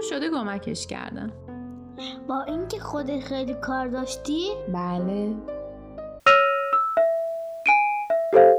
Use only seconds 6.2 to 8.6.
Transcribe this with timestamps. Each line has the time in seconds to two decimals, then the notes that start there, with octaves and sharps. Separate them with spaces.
6.26 C#5 E6 F6 A#6 D#7 F7
6.73 E6
6.97 E5
7.66 G#5 D7 D#7
8.10 E5
8.33 G4 A4 C5 F5